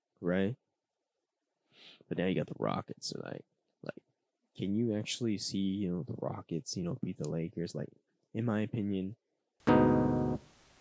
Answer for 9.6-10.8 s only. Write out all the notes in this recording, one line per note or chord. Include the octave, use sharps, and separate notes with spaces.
D2 G#2 B2 B3 D#4